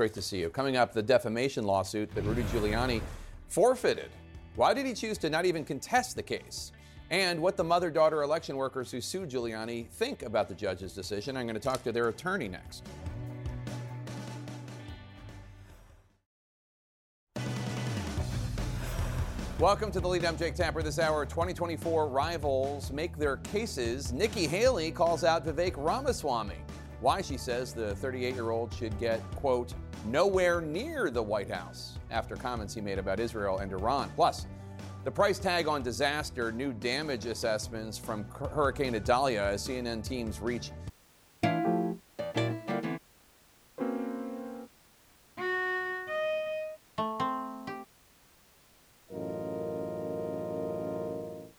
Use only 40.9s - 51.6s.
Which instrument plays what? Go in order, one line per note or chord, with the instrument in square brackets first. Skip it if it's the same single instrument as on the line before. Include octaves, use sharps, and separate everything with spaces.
[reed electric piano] E3 D4 [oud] E4 F4
[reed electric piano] F3 A3 G4
[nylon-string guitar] E2 D5
A#2 F#3 E4 F#4 G#4 D5
E4
D3 G3 A#3 E4 F4 D5
D3 E3 B3 C4
[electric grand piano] A#3 C4 C#4 F#4 B4 C5
[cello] F#4
D#5
[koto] A3
C4
G4
[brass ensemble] A1 F#2 F4 A#4 D#5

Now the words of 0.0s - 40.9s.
Great to see you. Coming up, the defamation lawsuit that Rudy Giuliani forfeited. Why did he choose to not even contest the case? And what the mother daughter election workers who sued Giuliani think about the judge's decision. I'm going to talk to their attorney next. Welcome to the lead. I'm Jake Tapper. This hour, 2024 rivals make their cases. Nikki Haley calls out Vivek Ramaswamy why she says the 38 year old should get, quote, nowhere near the White House after comments he made about Israel and Iran. Plus, the price tag on disaster, new damage assessments from Hurricane Idalia as CNN teams reach